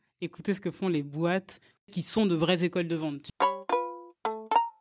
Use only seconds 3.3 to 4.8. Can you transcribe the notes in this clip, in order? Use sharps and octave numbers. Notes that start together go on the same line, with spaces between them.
G3 C#5 B5
F4 B4
A3
A4 A#5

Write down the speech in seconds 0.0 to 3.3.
écouter ce que font les boîtes qui sont de vraies écoles de vente.